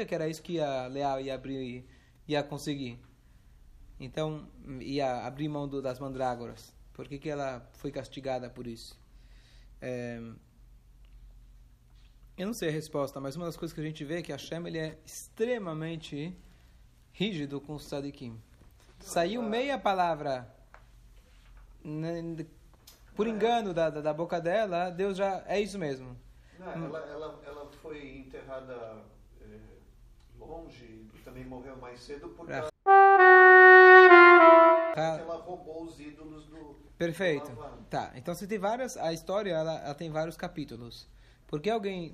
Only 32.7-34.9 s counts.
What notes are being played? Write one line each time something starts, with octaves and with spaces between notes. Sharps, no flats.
G4
F#4
F4
E4